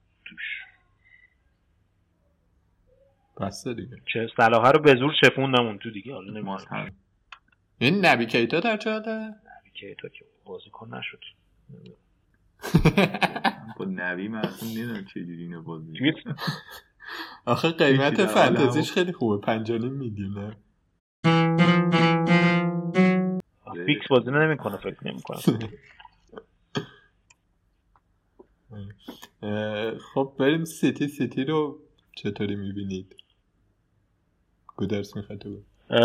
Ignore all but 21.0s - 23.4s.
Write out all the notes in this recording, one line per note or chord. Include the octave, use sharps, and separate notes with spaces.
E3
F3
E3
F3
F#3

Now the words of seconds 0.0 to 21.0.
توش. بسته دیگه. چه صلاح رو به زور چپوندم اون تو دیگه حالا نمی‌دونم. این نبی کیتا در چه حاله که تا که بازیکن نشد. با نوی من اصلا نمی‌دونم چجوری اینو بازی آخه قیمت فانتزیش هم. خیلی خوبه. پنج و نیم میلیونه